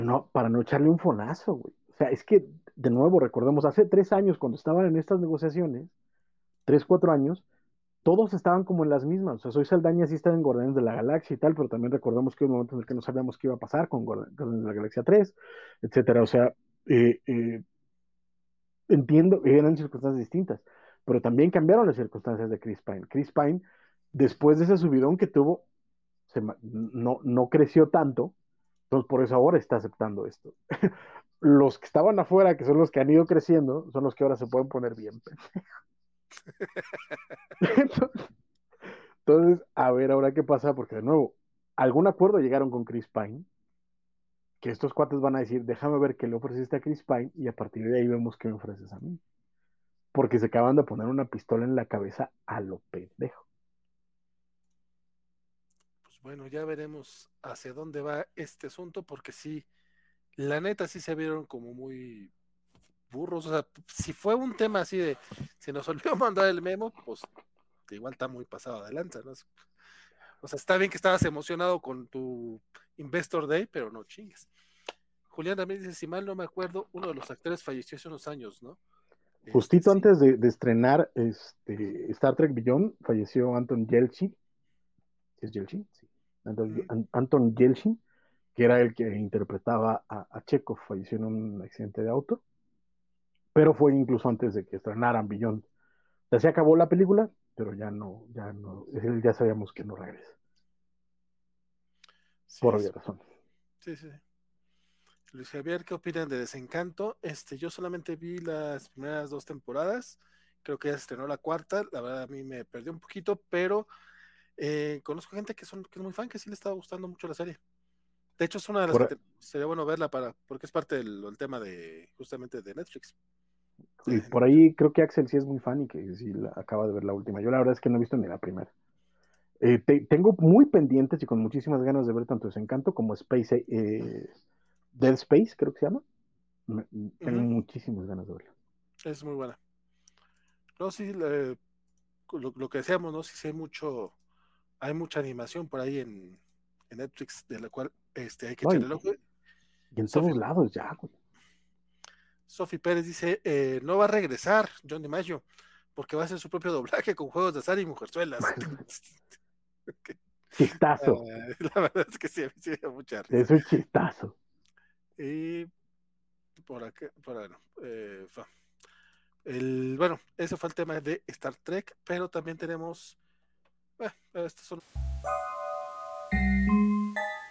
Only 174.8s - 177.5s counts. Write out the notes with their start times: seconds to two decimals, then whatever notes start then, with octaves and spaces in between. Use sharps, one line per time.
174.95 C2
175.24 D5 E5 F#5 C6 D#6
176.31 C2 G3 F#5 A#6 C7
176.67 G#3 C6
177.16 D#5 G#5 A5 A6 B6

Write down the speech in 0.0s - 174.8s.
no, para no echarle un fonazo, güey. O sea, es que, de nuevo, recordemos, hace tres años, cuando estaban en estas negociaciones, tres, cuatro años, todos estaban como en las mismas. O sea, Soy Saldaña sí estaba en Guardianes de la Galaxia y tal, pero también recordemos que hubo un momento en el que no sabíamos qué iba a pasar con Guardi- Guardianes de la Galaxia 3, etcétera. O sea, eh, eh, entiendo, eran circunstancias distintas, pero también cambiaron las circunstancias de Chris Pine. Chris Pine, después de ese subidón que tuvo, no, no creció tanto, entonces por eso ahora está aceptando esto. Los que estaban afuera, que son los que han ido creciendo, son los que ahora se pueden poner bien pendejos. Entonces, a ver ahora qué pasa, porque de nuevo, algún acuerdo llegaron con Chris Pine, que estos cuates van a decir, déjame ver qué le ofreciste a Chris Pine y a partir de ahí vemos qué me ofreces a mí. Porque se acaban de poner una pistola en la cabeza a lo pendejo. Bueno, ya veremos hacia dónde va este asunto, porque sí, la neta sí se vieron como muy burros. O sea, si fue un tema así de se nos olvidó mandar el memo, pues igual está muy pasado adelante, ¿no? O sea, está bien que estabas emocionado con tu Investor Day, pero no chingues. Julián también dice, si mal no me acuerdo, uno de los actores falleció hace unos años, ¿no? Justito Este, sí. antes de, de estrenar este, Star Trek Beyond, falleció Anton Yelchin. ¿Sí es Yelchin? Sí. Anton. An- Anton Yelchin, que era el que interpretaba a, a Chekhov, falleció en un accidente de auto. Pero fue incluso antes de que estrenaran Beyond. O sea, se acabó la película, pero ya no, ya no, ya sabíamos que no regresa, Sí, por sí. obvia razón. Sí, sí. Luis Javier, ¿qué opinan de Desencanto? Este, yo solamente vi las primeras dos temporadas, creo que ya se estrenó la cuarta, la verdad a mí me perdió un poquito, pero eh, conozco gente que, son, que es muy fan, que sí le estaba gustando mucho la serie. De hecho, es una de las Por- que te- sería bueno verla para, porque es parte del, tema de justamente de Netflix. Y por ahí creo que Axel sí es muy fan y que sí la- acaba de ver la última. Yo la verdad es que no he visto ni la primera. Eh, te- tengo muy pendientes y con muchísimas ganas de ver tanto Desencanto como Space, eh, Dead Space, creo que se llama. Me- tengo muchísimas ganas de verla. Es muy buena. No, sí, le- lo, lo que decíamos, ¿no? Sí, sí hay mucho, hay mucha animación por ahí en, en Netflix, de la cual este, hay que No, echarle el ojo. Y en todos lados ya, güey. Sofi Pérez dice, eh, no va a regresar John DiMaggio, porque va a hacer su propio doblaje con juegos de azar y mujerzuelas. Chistazo. Eh, la verdad es que sí, sí mucha risa. Es un chistazo. Y por acá, por bueno, eh, el, bueno, ese fue el tema de Star Trek, pero también tenemos, bueno, estas son